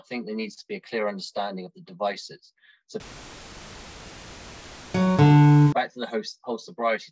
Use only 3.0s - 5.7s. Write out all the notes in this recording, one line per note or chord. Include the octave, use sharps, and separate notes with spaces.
F#3
D3